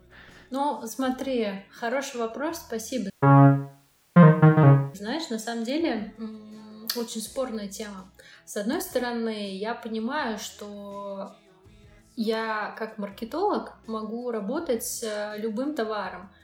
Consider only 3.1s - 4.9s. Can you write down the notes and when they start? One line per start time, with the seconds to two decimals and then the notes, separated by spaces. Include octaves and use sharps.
3.22 C#3
4.16 F3
4.23 D#3
4.42 D#3
4.57 D#3
4.63 C#3